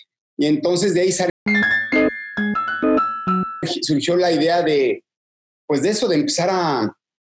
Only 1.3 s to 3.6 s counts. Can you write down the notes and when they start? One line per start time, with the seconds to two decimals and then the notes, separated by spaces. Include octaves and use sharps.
1.46 G#3 C7
1.54 A6
1.63 G#6
1.71 A6
1.92 C4 D#4 A4 D#5 C7
2.37 G#3 G#6
2.55 E6
2.68 F#6
2.82 C4 D#4 A4 D#5
2.97 E6
3.27 F#3 E6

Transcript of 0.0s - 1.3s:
Y entonces de ahí